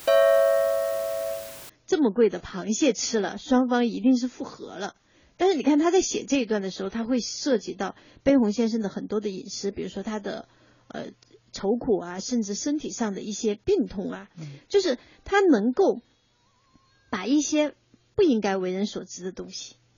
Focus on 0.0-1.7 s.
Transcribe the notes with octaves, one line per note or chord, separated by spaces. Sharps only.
C#5 E5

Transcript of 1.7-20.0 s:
这么贵的螃蟹吃了，双方一定是复合了。但是你看他在写这一段的时候，他会涉及到悲鸿先生的很多的隐私，比如说他的呃愁苦啊，甚至身体上的一些病痛啊，就是他能够把一些不应该为人所知的东西